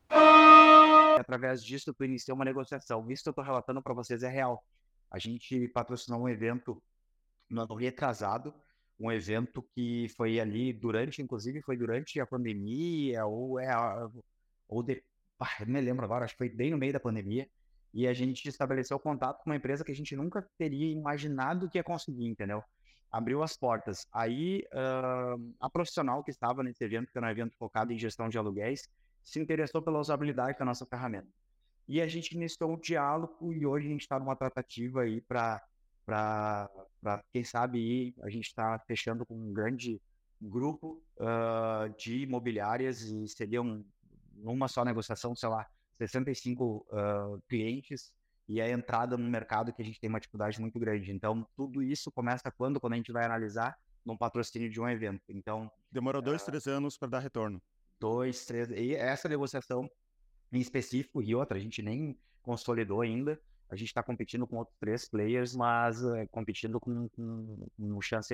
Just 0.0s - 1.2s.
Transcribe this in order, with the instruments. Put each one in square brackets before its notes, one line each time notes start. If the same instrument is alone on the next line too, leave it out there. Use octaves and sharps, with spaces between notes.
[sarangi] D#4 [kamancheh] D#5 E5